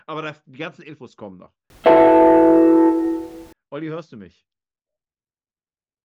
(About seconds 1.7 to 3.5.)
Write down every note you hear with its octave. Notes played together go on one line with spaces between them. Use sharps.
E4 F#4 A4 B4 E5